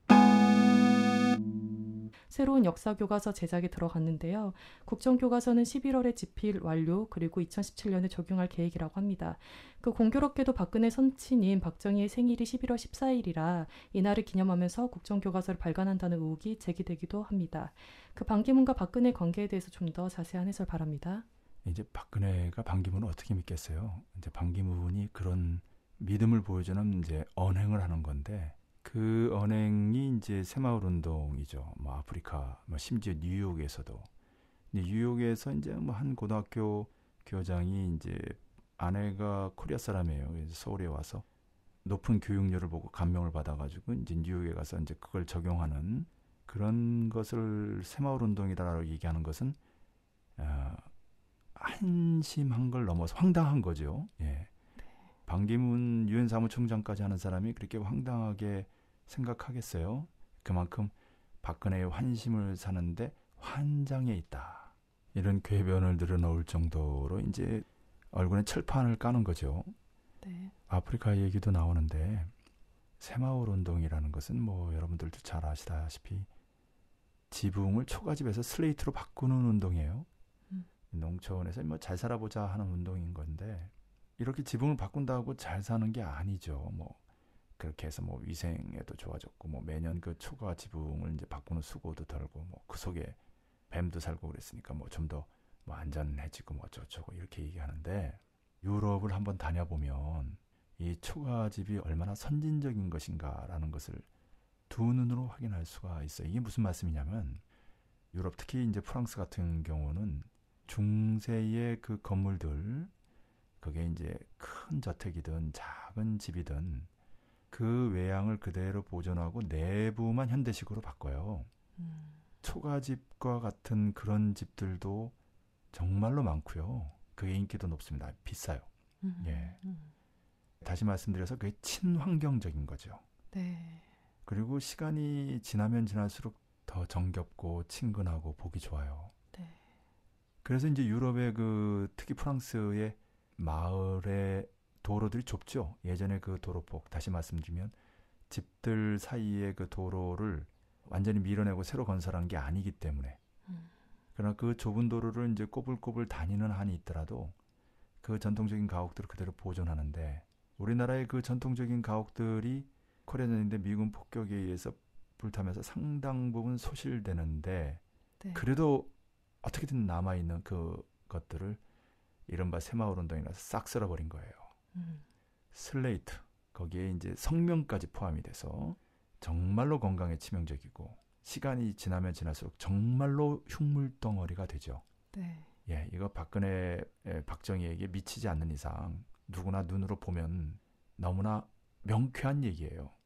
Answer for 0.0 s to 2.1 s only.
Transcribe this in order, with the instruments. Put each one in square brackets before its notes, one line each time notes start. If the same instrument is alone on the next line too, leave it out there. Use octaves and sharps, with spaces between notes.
[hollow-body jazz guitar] A2 G#3 G#5 [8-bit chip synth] B3